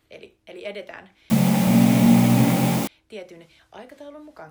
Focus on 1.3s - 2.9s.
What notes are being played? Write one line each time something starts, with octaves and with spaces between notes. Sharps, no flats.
C#3 F#3 A3
B2 F#3 A#3 C#4
B2 F#3 A#3
C3 F3 A3 C#4